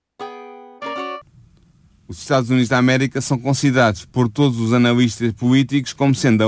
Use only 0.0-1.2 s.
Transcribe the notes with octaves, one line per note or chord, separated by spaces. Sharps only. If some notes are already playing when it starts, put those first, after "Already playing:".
B3 G#4 G5
A#3 C#4 A#4 D5
C#4 F#4 C#5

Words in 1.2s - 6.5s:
os Estados Unidos da América são considerados por todos os analistas políticos como sendo a